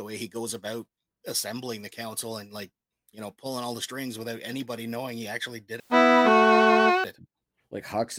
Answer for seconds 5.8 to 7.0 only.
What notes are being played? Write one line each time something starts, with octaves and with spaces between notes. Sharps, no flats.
B3 E4
A3 F#4